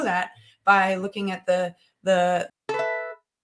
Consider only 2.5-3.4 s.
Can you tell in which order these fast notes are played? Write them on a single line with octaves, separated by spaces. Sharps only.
A4 B4 E5